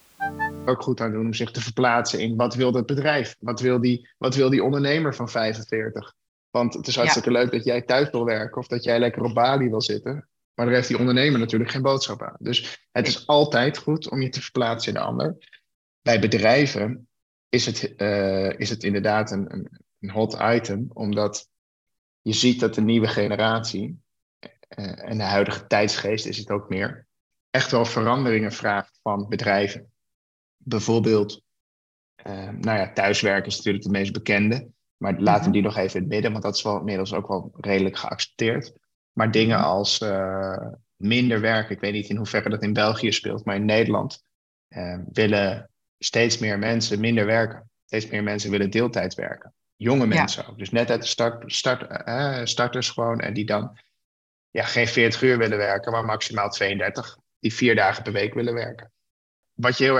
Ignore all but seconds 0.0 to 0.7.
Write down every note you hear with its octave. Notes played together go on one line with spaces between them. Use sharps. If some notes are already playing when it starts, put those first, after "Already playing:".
F2 D3 A3 D4 A4 G5
A5